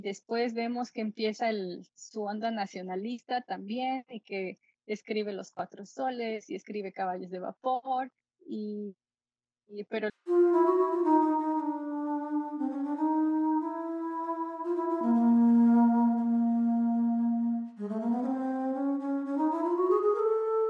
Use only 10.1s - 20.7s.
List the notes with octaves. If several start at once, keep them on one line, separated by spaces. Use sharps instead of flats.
F4
E4
F#4
E4
F4
D#4
D#4
D#4
D#4
D4
C4
C#4
D4
D#4
E4
F4
E4
E4
A#3
A#3
A#3
G#3
A3
A#3
B3
C#4
C4
C#4
C#4
C#4
D#4
E4
F4
F#4
G#4
G#4
A#4
A4